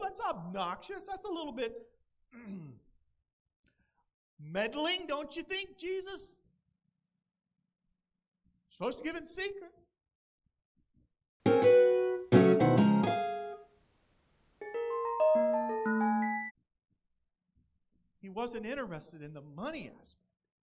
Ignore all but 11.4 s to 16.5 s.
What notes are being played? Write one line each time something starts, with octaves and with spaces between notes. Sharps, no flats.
C4 C#4 G#4 A#4 C5
F#4 B4
C#3 F#3 A3 C4 C#4 F#4
D2 B2 D#3 E4 C5 F#5
C#3 F3 G#3 A#5
G#4 F5
G#4
A#4
C6
A#5
D#5
A#3
A5
A4
A3
G#5
B6